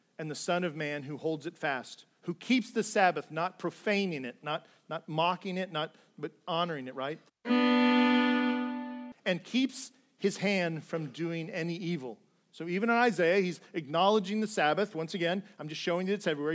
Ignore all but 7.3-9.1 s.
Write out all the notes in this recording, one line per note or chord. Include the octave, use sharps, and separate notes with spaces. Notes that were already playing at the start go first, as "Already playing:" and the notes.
B3 D4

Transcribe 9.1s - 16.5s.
And keeps his hand from doing any evil. So even in Isaiah, he's acknowledging the Sabbath. Once again, I'm just showing you it's everywhere.